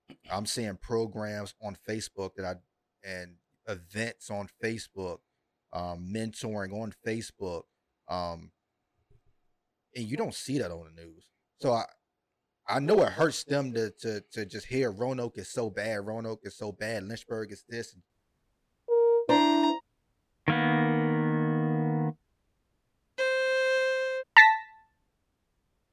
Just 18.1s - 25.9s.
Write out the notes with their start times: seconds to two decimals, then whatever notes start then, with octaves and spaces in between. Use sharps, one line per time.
18.89 A#4
19.29 D4 E4 C5 A#5
20.48 D#3 A#3 B3
23.18 C5
24.37 A5 A#6 B6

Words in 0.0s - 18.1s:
I'm seeing programs on Facebook that I and events on Facebook, um, mentoring on Facebook, um, and you don't see that on the news. So I, I know it hurts them to to to just hear Roanoke is so bad, Roanoke is so bad, Lynchburg is this,